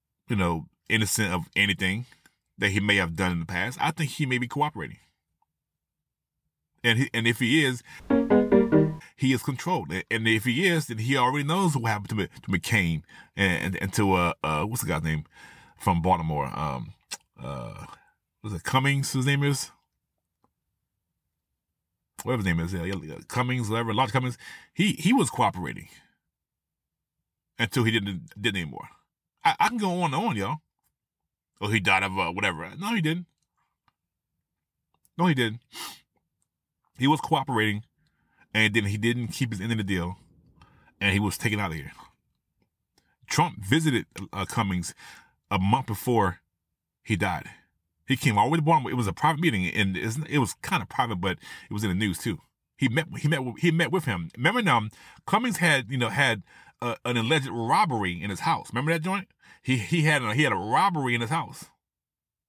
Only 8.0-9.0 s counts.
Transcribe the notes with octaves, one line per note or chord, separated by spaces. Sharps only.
A#3 C#4
G#3 B3
G3 A#3
D#3 G3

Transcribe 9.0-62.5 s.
he is controlled. And if he is, then he already knows what happened to, to McCain and, and, and to, uh, uh, what's the guy's name from Baltimore? Um, uh, was it Cummings? His name is? Whatever his name is, yeah, Cummings, whatever, Elijah Cummings. He, he was cooperating until he didn't, didn't anymore. I, I can go on and on, y'all. Oh, he died of uh, whatever. No, he didn't. No, he didn't. He was cooperating, and then he didn't keep his end of the deal, and he was taken out of here. Trump visited uh, Cummings a month before he died. He came all to Baltimore. It was a private meeting, and it was kind of private, but it was in the news too. He met he met he met with him. Remember now, Cummings had you know had uh, an alleged robbery in his house. Remember that joint? He he had a, he had a robbery in his house,